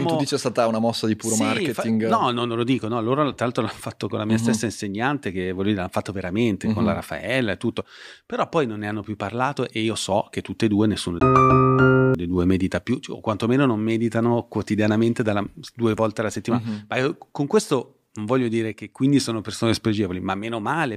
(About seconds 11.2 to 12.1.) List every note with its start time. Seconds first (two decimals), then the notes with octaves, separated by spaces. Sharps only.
11.21 C3 D#6
11.36 D6
11.50 C3 D#6
11.79 C3 F6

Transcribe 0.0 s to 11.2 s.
Quindi tu dici è stata una mossa di puro Sì, marketing? fa- no, no, non lo dico. No, loro tra l'altro l'hanno fatto con la mia Mhm. stessa insegnante, che voglio dire, l'hanno fatto veramente con Mhm. la Raffaella e tutto. Però poi non ne hanno più parlato e io so che tutte e due, nessuno